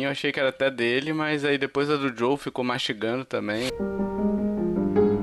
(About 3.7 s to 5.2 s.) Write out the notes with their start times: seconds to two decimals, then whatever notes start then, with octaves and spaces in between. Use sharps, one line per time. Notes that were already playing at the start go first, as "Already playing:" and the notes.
Already playing: A#4
3.79 G3
3.99 G3
4.18 G#3
4.38 G#3
4.57 F3
4.76 G2
4.95 G#2 G#4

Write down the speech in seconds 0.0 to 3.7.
Eu achei que era até dele, mas aí depois a do Joe ficou mastigando também.